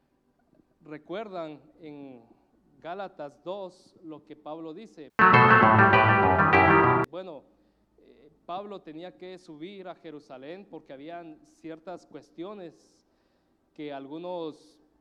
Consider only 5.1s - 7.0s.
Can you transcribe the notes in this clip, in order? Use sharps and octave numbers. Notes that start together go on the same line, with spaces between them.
F#3 A3
B2 A4 C5
F#3 A3
A2
G3
A2 G4 B4
G3
F#2
D#3 G3
F#2 E4 G4
D#3 G3
B2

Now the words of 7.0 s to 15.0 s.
Bueno, eh, Pablo tenía que subir a Jerusalén porque habían ciertas cuestiones que algunos